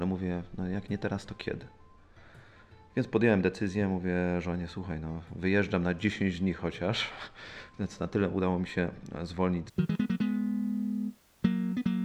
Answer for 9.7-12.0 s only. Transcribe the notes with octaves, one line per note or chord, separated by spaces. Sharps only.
D#3 F#3
E3 G#3
G#3 B3
F#3 A#3
G#3 B3
F#3 A#3
B3
F#3 A#3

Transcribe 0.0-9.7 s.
ale mówię, no jak nie teraz, to kiedy? Więc podjąłem decyzję, mówię żonie, słuchaj, no wyjeżdżam na 10 dni chociaż, więc na tyle udało mi się zwolnić